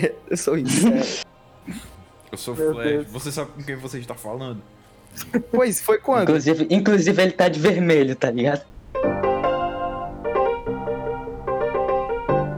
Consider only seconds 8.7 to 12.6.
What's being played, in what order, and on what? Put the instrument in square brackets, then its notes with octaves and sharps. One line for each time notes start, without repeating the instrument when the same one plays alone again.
[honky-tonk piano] C5
G1 G2 G3 D4 F4 A#4 D5
G4 C5
C5 F5
A#4 D5
G4 C5
A#4
C2 C3 G3 A#4
A#4 D5
A#4
A#4
G4 C5
A#4 D5
G4 C5
G4 C5
A#4
D2 D3 G3 D4 F4 G4 C5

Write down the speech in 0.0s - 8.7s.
Eu sou isso. Eu sou Meu Flash. Deus. Você sabe com quem você está falando? Pois, foi quando? Inclusive, inclusive ele tá de vermelho, tá ligado?